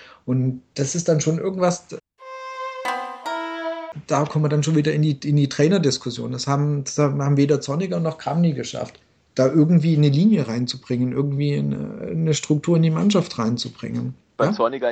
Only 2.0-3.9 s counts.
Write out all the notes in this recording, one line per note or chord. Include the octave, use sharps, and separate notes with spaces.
C5
B3 C4
E4 A#4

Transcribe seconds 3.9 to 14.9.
da kommen wir dann schon wieder in die, in die Trainerdiskussion. Das haben, das haben weder Zorniger noch Kramny geschafft da irgendwie eine Linie reinzubringen, irgendwie eine, eine Struktur in die Mannschaft reinzubringen. Weil ja? Zorniger